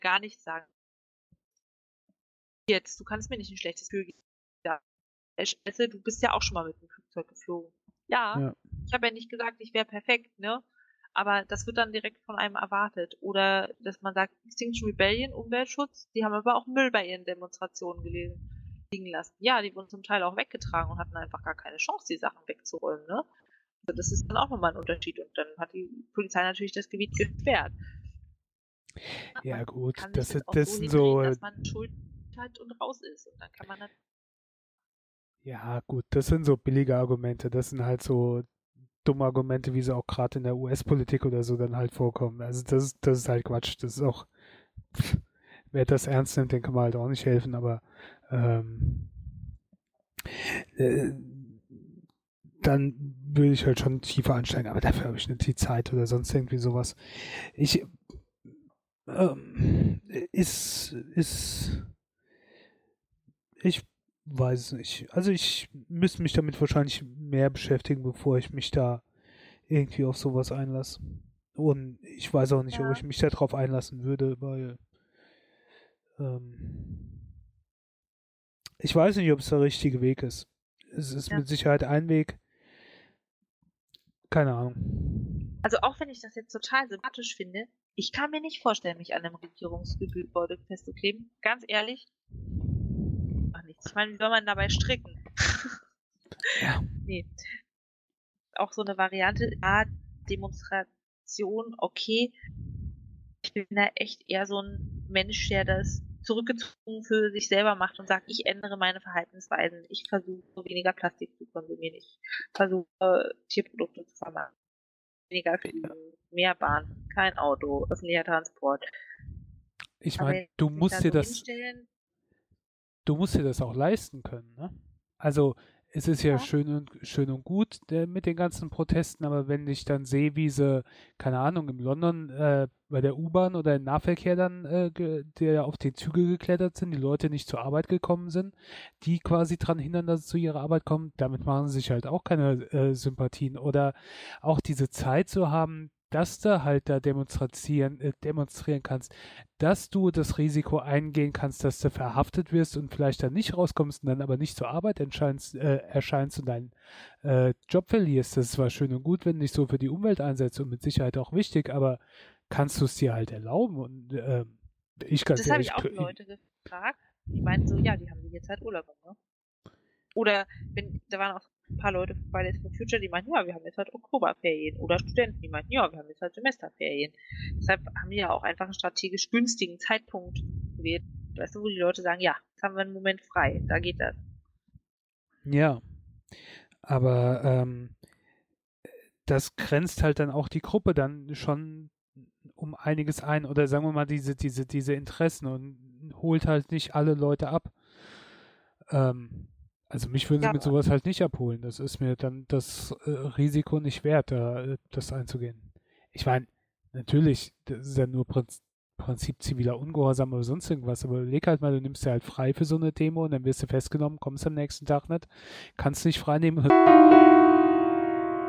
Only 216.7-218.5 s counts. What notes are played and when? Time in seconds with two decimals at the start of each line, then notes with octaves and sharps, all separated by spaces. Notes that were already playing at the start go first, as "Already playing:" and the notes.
Already playing: E4 F#4
216.86 D#4 F4
217.11 E4 F#4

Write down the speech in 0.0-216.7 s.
gar nichts sagen. Jetzt, du kannst mir nicht ein schlechtes Gefühl geben. Ja. Scheiße, du bist ja auch schon mal mit dem Flugzeug geflogen. Ja, ja. ich habe ja nicht gesagt, ich wäre perfekt, ne? Aber das wird dann direkt von einem erwartet. Oder dass man sagt, Extinction Rebellion, Umweltschutz, die haben aber auch Müll bei ihren Demonstrationen gelesen, liegen lassen. Ja, die wurden zum Teil auch weggetragen und hatten einfach gar keine Chance, die Sachen wegzuräumen. Ne? Also das ist dann auch nochmal ein Unterschied. Und dann hat die Polizei natürlich das Gebiet gesperrt. Ja, man gut, das, das, das sind so. Dass man Schuld hat und raus ist. Und dann kann man dann ja, gut, das sind so billige Argumente. Das sind halt so dumme Argumente, wie sie auch gerade in der US-Politik oder so dann halt vorkommen. Also das, das ist halt Quatsch. Das ist auch, wer das ernst nimmt, den kann man halt auch nicht helfen, aber ähm, äh, dann würde ich halt schon tiefer ansteigen, aber dafür habe ich nicht die Zeit oder sonst irgendwie sowas. Ich ähm, ist, ist ich weiß nicht. Also ich müsste mich damit wahrscheinlich mehr beschäftigen, bevor ich mich da irgendwie auf sowas einlasse. Und ich weiß auch nicht, ja. ob ich mich darauf einlassen würde, weil ähm, ich weiß nicht, ob es der richtige Weg ist. Es ist ja. mit Sicherheit ein Weg. Keine Ahnung. Also auch wenn ich das jetzt total sympathisch finde, ich kann mir nicht vorstellen, mich an einem Regierungsgebäude festzukleben. Ganz ehrlich, Ach nichts. Ich meine, wie soll man dabei stricken? Ja. nee. Auch so eine Variante, ja, Demonstration, okay. Ich bin da echt eher so ein Mensch, der das zurückgezogen für sich selber macht und sagt, ich ändere meine Verhaltensweisen. Ich versuche weniger Plastik zu konsumieren. Ich versuche Tierprodukte zu vermeiden. Weniger Flüge, mehr Bahn, kein Auto, öffentlicher Transport. Ich meine, du musst dir das. Hinstellen, du musst dir das auch leisten können. Ne? Also es ist ja, ja, schön und schön und gut äh, mit den ganzen Protesten, aber wenn ich dann sehe, wie sie, keine Ahnung, im London äh, bei der U-Bahn oder im Nahverkehr dann äh, der auf die Züge geklettert sind, die Leute nicht zur Arbeit gekommen sind, die quasi dran hindern, dass sie zu ihrer Arbeit kommen, damit machen sie sich halt auch keine äh, Sympathien. Oder auch diese Zeit zu haben, dass du halt da demonstrieren, äh, demonstrieren kannst, dass du das Risiko eingehen kannst, dass du verhaftet wirst und vielleicht dann nicht rauskommst und dann aber nicht zur Arbeit erscheinst, äh, erscheinst und deinen äh, Job verlierst. Das ist zwar schön und gut, wenn du dich so für die Umwelt einsetzt und mit Sicherheit auch wichtig, aber kannst du es dir halt erlauben? Und äh, ich kann Das habe ich auch Leute gefragt, die meinten so, ja, die haben die jetzt halt Urlaub, ne? Oder wenn, da waren auch ein paar Leute bei Days for Future, die meinten, ja, wir haben jetzt halt Oktoberferien. Oder Studenten, die meinten, ja, wir haben jetzt halt Semesterferien. Deshalb haben die ja auch einfach einen strategisch günstigen Zeitpunkt gewählt. Weißt du, wo die Leute sagen, ja, jetzt haben wir einen Moment frei, da geht das. Ja, aber ähm, das grenzt halt dann auch die Gruppe dann schon um einiges ein oder sagen wir mal diese diese diese Interessen und holt halt nicht alle Leute ab. Ähm, also mich würden sie ja, mit sowas halt nicht abholen. Das ist mir dann das äh, Risiko nicht wert, da, äh, das einzugehen. Ich meine, natürlich, das ist ja nur Prinz, Prinzip ziviler Ungehorsam oder sonst irgendwas, aber leg halt mal, du nimmst ja halt frei für so eine Demo und dann wirst du festgenommen, kommst am nächsten Tag nicht, kannst nicht frei nehmen oder